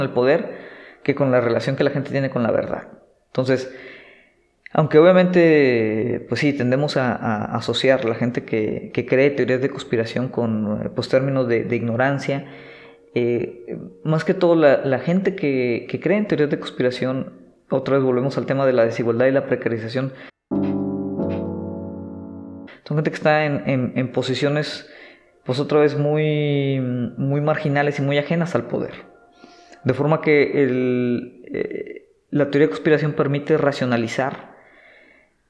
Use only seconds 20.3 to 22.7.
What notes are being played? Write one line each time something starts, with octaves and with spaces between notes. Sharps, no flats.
G2 D3 G3 C#4 E4
F#2 E3 A3 C#4